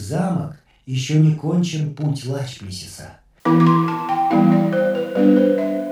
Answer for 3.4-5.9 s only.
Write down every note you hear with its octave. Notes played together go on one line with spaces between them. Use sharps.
E3 B3 E4 D6
D6
C6
A5
G5
E3 G3 B3 E4 F5
D5
C5
B4
G3 B3 D4 B4
C5
E5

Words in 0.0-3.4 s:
замок, еще не кончен путь Лачплесиса.